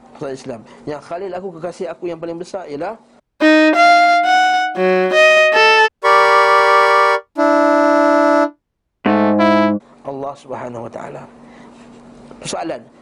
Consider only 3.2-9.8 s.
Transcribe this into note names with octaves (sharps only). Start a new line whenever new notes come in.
D#4
F5
F#5
F#3
D#5
A4
G4 A#4 D5 B5 C#6
D4 E4
G#2 A3
E4